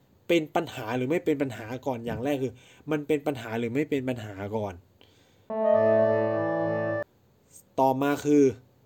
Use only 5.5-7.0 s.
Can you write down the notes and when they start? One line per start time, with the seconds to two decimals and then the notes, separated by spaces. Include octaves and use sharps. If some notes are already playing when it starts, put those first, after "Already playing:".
Already playing: A3
5.63 D#5
5.73 A2 D5
6.02 A2
6.31 E3
6.59 A2